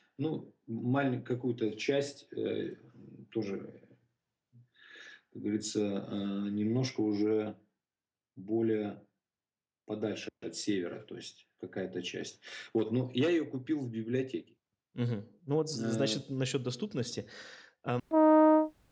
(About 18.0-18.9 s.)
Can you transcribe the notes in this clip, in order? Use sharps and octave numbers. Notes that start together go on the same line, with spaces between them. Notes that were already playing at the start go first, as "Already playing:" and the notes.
D#4